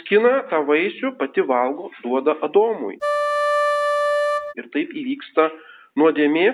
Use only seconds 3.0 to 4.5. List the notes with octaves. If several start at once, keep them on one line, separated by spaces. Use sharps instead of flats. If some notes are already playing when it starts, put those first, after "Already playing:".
D5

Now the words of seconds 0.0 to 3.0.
skina tą vaisių pati valgo, duoda Adomui.